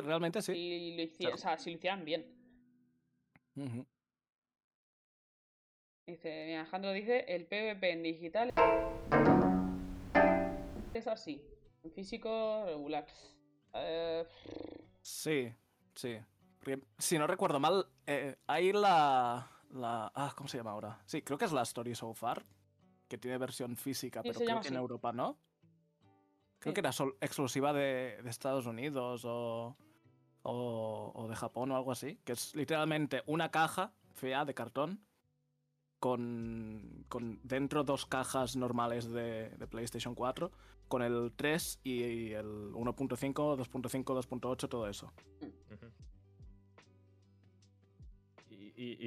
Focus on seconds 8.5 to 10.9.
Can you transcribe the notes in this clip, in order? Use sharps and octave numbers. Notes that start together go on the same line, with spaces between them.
E4 A4 A#4 C5
D3 A#3 C4 D#4
C#2 F#2 A#2 D#3
F#2
F#2 D4 E4 G4 G#4 G5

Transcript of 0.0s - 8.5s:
realmente sí. Si, lo o sea, si lo hicieran bien. Dice, mira, Alejandro dice, el PvP en digital